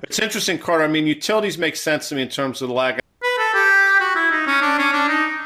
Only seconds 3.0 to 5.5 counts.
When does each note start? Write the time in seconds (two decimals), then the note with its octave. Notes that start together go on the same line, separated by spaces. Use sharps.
3.23 B4
3.39 A4
3.54 G4
4.01 F#4
4.15 E4
4.31 D#4
4.47 C#4
4.62 D4
4.78 C#4
4.93 D4
5.08 D#4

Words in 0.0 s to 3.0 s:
It's interesting, Carter. I mean, utilities make sense to me in terms of the lag.